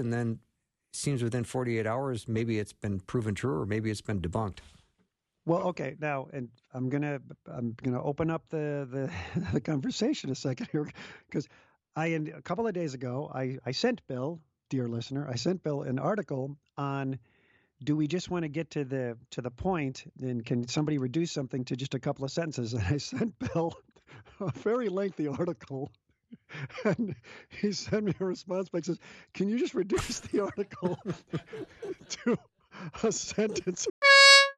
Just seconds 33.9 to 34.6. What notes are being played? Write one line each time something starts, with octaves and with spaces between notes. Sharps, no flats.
C#5